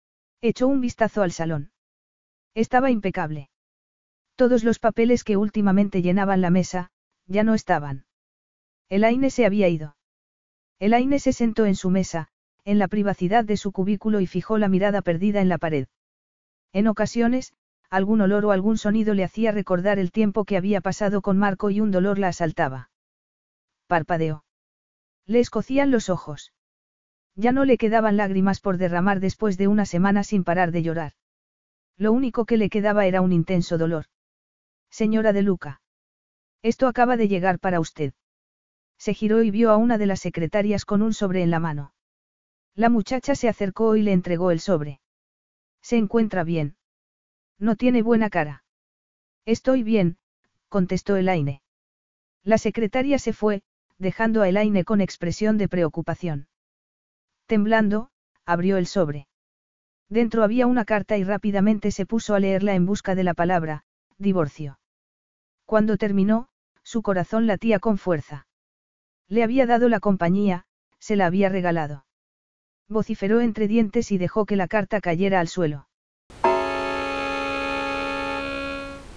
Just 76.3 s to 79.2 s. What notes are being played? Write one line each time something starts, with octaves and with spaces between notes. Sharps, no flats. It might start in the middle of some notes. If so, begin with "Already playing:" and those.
C#4 F#4 G#4 A4 E5 A5 A#5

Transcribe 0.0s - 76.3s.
Echó un vistazo al salón. Estaba impecable. Todos los papeles que últimamente llenaban la mesa, ya no estaban. Elaine se había ido. Elaine se sentó en su mesa, en la privacidad de su cubículo y fijó la mirada perdida en la pared. En ocasiones, algún olor o algún sonido le hacía recordar el tiempo que había pasado con Marco y un dolor la asaltaba. Parpadeó. Le escocían los ojos. Ya no le quedaban lágrimas por derramar después de una semana sin parar de llorar. Lo único que le quedaba era un intenso dolor. Señora de Luca. Esto acaba de llegar para usted. Se giró y vio a una de las secretarias con un sobre en la mano. La muchacha se acercó y le entregó el sobre. Se encuentra bien. No tiene buena cara. Estoy bien, contestó Elaine. La secretaria se fue, dejando a Elaine con expresión de preocupación. Temblando, abrió el sobre. Dentro había una carta y rápidamente se puso a leerla en busca de la palabra, divorcio. Cuando terminó, su corazón latía con fuerza. Le había dado la compañía, se la había regalado. Vociferó entre dientes y dejó que la carta cayera al suelo.